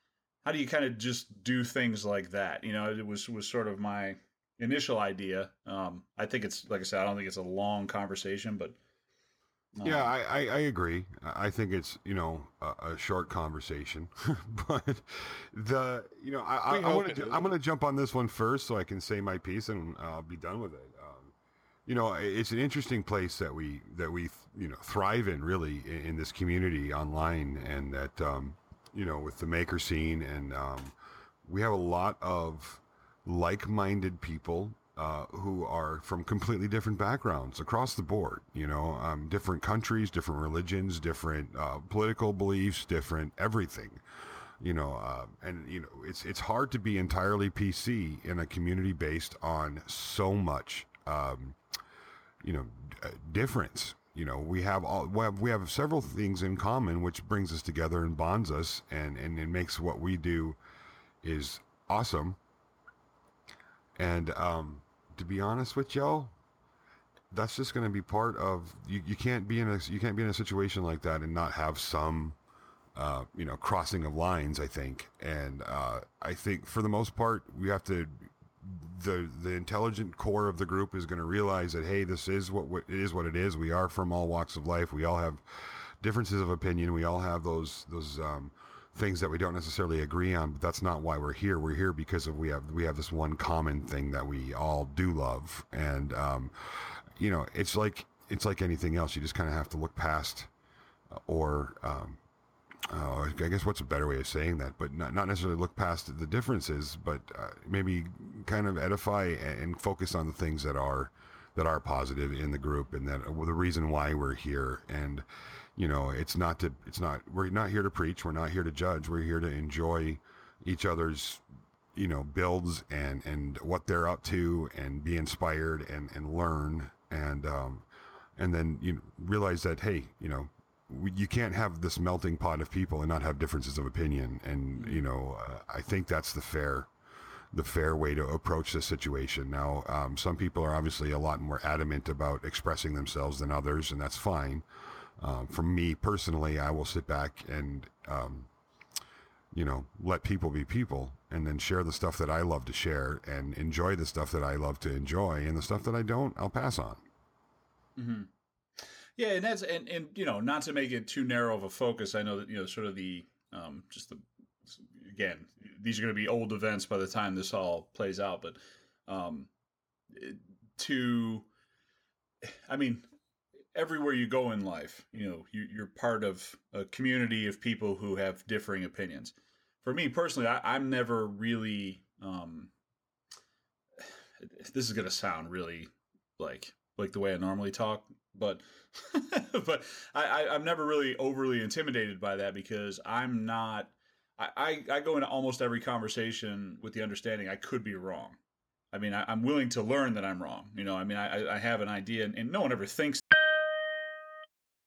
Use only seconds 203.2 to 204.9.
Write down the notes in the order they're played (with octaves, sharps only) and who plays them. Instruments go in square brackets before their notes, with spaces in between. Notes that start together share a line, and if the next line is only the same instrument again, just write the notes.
[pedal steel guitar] D#5 G6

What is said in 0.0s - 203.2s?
how do you kind of just do things like that? You know, it was was sort of my initial idea. Um, I think it's like I said, I don't think it's a long conversation, but um, yeah, I, I, I, agree. I think it's you know a, a short conversation, but the you know I, I, I want to I'm going to jump on this one first so I can say my piece and I'll be done with it. Um, you know, it's an interesting place that we that we you know thrive in really in, in this community online, and that um, you know with the maker scene, and um, we have a lot of like-minded people uh, who are from completely different backgrounds across the board. You know, um, different countries, different religions, different uh, political beliefs, different everything. You know, uh, and you know, it's it's hard to be entirely PC in a community based on so much, um, you know, uh, difference. You know, we have all we have, we have several things in common, which brings us together and bonds us, and and it makes what we do is awesome. And um, to be honest with y'all, that's just going to be part of you. You can't be in a you can't be in a situation like that and not have some, uh, you know, crossing of lines. I think, and uh, I think for the most part, we have to. The the intelligent core of the group is going to realize that hey, this is what, it is. What it is. We are from all walks of life. We all have differences of opinion. We all have those those um, things that we don't necessarily agree on, but that's not why we're here. We're here because of we have we have this one common thing that we all do love, and um, you know, it's like it's like anything else. You just kind of have to look past, or um, uh, I guess what's a better way of saying that, but not, not necessarily look past the differences, but uh, maybe kind of edify and focus on the things that are that are positive in the group and that well, the reason why we're here and you know, it's not to, it's not, we're not here to preach. We're not here to judge. We're here to enjoy each other's, you know, builds and, and what they're up to and be inspired and, and learn. And, um, and then you know, realize that, hey, you know, you can't have this melting pot of people and not have differences of opinion. And, you know, uh, I think that's the fair, the fair way to approach this situation. Now, um, some people are obviously a lot more adamant about expressing themselves than others, and that's fine. Um, for me personally, I will sit back and, um, you know, let people be people and then share the stuff that I love to share and enjoy the stuff that I love to enjoy and the stuff that I don't, I'll pass on. Mm-hmm. Yeah. And that's, and, and, you know, not to make it too narrow of a focus. I know that, you know, sort of the, um, just the, again, these are going to be old events by the time this all plays out, but, um, to, I mean, everywhere you go in life, you know, you, are part of a community of people who have differing opinions. For me personally, I, I, am never really. Um, this is going to sound really like like the way I normally talk, but but I, I, am never really overly intimidated by that because I'm not. I, I, I go into almost every conversation with the understanding I could be wrong. I mean, I, am willing to learn that I'm wrong. You know, I mean, I, I have an idea, and, and, no one ever thinks